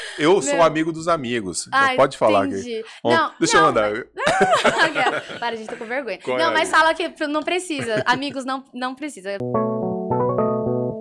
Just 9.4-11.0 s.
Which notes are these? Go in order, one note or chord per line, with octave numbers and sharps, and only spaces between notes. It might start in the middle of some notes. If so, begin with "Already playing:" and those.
Already playing: B2
A3 C#5
F#3
B2 A4
B4
C#5
A3 D#5
B2